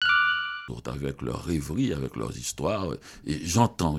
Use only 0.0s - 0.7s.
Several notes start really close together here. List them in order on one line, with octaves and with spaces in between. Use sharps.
F#6 F6 D6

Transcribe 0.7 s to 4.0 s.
autres, avec leurs rêveries, avec leurs histoires. Et j'entends,